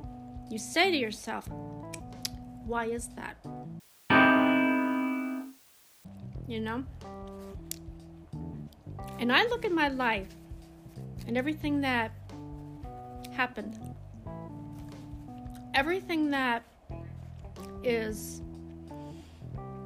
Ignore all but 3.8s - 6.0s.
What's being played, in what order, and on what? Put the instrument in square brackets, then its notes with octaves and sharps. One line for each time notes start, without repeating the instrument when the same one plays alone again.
[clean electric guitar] B3 C4 D#4 E4 G4 A4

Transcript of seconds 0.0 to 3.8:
you say to yourself, why is that?